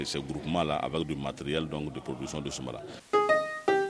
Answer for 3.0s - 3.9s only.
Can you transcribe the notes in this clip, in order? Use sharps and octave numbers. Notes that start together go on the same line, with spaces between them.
G#4
D#5
G4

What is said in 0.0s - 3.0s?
groupements-là avec du matériel donc, de production de Soumala.